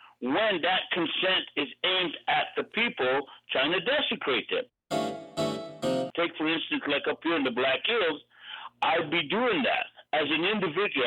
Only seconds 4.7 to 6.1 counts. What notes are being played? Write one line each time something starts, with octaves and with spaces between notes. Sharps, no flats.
G2 E3 A3 C#4 F5
G2 E3 A3 C#4 E5
C3 F3 A#3 D#4